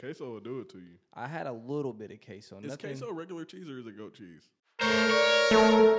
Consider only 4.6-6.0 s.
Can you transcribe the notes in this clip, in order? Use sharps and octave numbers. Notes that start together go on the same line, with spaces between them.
A3 A#4 C5 C#5
C#5 D5
A3 A4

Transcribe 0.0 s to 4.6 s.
Queso will do it to you. I had a little bit of queso. Is nothing, queso regular cheese or is it goat cheese?